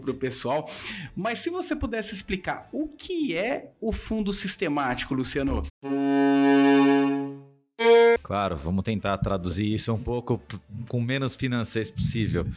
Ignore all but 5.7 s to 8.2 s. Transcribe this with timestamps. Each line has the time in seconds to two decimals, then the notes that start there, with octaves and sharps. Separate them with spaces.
5.84 C#3
7.80 A#3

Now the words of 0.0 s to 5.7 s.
pro pessoal. Mas se você pudesse explicar o que é o fundo sistemático, Luciano?